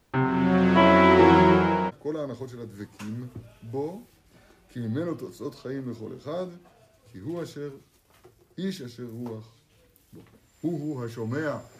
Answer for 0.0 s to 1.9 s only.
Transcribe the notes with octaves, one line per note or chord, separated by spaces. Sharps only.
F2 C3 F#3
C#4 E4
E3 A#4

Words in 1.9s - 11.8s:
כל ההנחות של הדבקים בו, כי ממנו תוצאות חיים לכל אחד, כי הוא אשר, איש אשר רוח בו. הוא-הוא השומע